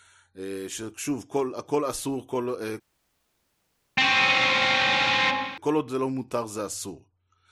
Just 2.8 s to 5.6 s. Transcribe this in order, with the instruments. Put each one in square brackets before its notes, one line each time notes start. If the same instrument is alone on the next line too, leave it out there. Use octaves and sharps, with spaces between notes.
[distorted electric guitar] C4 C#4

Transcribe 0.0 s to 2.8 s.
אה, ששוב, כל, הכל אסור, כל, אה,